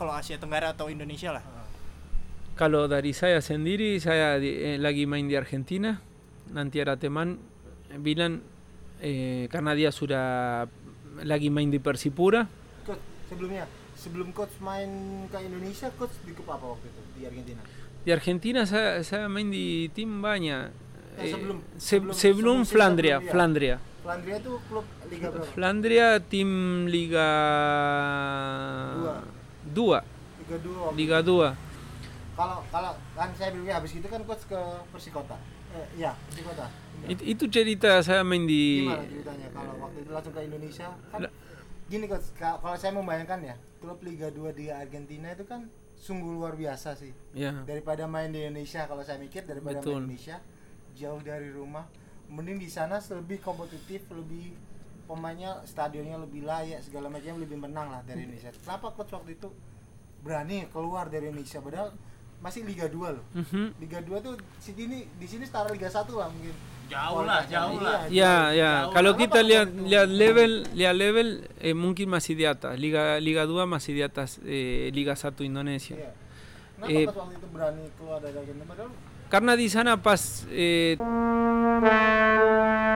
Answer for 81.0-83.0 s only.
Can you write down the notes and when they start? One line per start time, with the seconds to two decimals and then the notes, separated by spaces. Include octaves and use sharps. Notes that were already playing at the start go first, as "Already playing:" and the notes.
Already playing: A#3
81.82 A3
82.40 A3